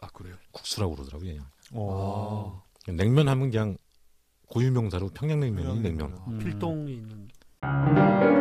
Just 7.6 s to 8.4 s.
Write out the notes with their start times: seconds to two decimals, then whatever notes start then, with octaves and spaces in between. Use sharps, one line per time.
7.63 C#2
7.83 G2 D#3
7.96 A#2 G3 F5
8.21 A#3 B3 C#4 D4 A#4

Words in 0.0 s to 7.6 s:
아 그래요? 국수라고 그러더라고요. 그냥. 어. 냉면 하면 그냥 고유명사로 평양냉면이 냉면. 아, 음. 필동이 있는